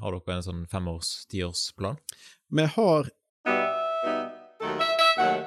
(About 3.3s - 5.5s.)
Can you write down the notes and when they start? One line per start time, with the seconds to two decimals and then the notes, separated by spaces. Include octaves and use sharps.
3.44 B2 G3 B3 D#4 E5
4.03 B2 G3 B3 D#4
4.60 D#2 D#3 F#3 A3 A4
4.79 E5
4.99 E5
5.18 D#2 D#3 F#3 A3 F#5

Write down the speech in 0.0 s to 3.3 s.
Har dere en sånn femårs-, tiårsplan? Vi har